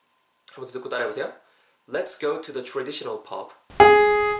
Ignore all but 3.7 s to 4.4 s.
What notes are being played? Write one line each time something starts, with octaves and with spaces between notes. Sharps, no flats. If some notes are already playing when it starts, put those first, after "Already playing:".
G#4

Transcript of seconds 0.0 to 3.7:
한번 더 듣고 따라해보세요. Let's go to the traditional pub